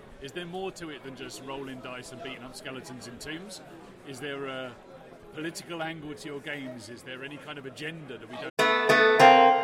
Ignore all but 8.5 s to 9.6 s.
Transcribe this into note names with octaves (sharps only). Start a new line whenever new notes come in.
A3 B3
A3 B3
A#3 C4